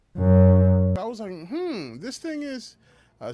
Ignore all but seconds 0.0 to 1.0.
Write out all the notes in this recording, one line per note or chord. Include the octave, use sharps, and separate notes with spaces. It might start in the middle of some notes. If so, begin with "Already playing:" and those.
F#2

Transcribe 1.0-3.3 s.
I was like, hmm, this thing is a